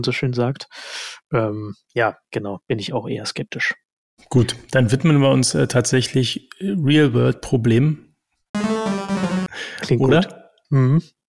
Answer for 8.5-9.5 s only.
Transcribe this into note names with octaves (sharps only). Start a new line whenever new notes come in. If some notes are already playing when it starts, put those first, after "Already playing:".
G#3
A3
G3
G3
F#3
F3
F#3